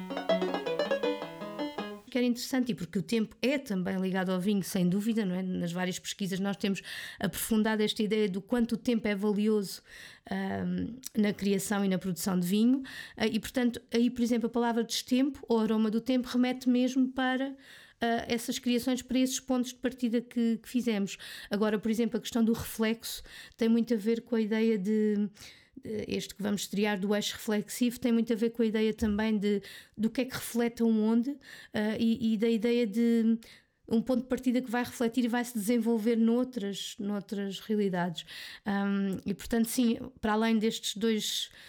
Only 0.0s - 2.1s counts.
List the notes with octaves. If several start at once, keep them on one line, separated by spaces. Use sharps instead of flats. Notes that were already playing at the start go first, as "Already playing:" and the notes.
Already playing: F#3
C#4
F#5
F#3 E5
F#4
C#4
G#4
E3 B4
D5
G#3
C#5
D4 B4
E3
G#3
D4
G#3 G#4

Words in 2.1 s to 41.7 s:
que era interessante, e porque o tempo é também ligado ao vinho, sem dúvida, não é? Nas várias pesquisas nós temos aprofundado esta ideia do quanto o tempo é valioso um, na criação e na produção de vinho, e portanto aí, por exemplo, a palavra destempo ou aroma do tempo remete mesmo para essas criações para esses pontos de partida que, que fizemos. Agora, por exemplo, a questão do reflexo tem muito a ver com a ideia de este que vamos estrear do eixo reflexivo tem muito a ver com a ideia também de do que é que reflete onde uh, e, e, da ideia de um ponto de partida que vai refletir e vai se desenvolver noutras, noutras realidades. Um, e portanto, sim, para além destes dois,